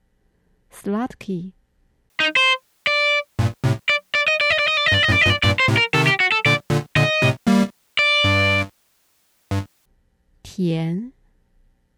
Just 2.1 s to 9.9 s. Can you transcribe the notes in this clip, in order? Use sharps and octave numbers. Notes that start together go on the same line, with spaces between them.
D#4
C5
D5
G2 A#2
A2 C3
D5
D5
D#5
D5
D#5
D5
D#5
D5
D#5
G2 D5
D#5
F#2 A2 D5
D#5
G2 A#2
D5
G2 A#2 D5
C5
A2 C3
A#4
C3 D#3 A4
G4
F#4
A4
A#2 D3 D5
A#2 D3
A#2 D3 D#5
A2 C3
G3 A#3
D5
G2
G2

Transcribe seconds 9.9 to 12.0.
甜，